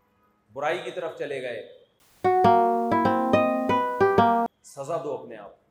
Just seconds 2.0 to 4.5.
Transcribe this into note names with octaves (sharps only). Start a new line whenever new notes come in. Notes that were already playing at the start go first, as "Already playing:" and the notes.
F#4
A#3
E4
C4
D#5
B4
G4
A#3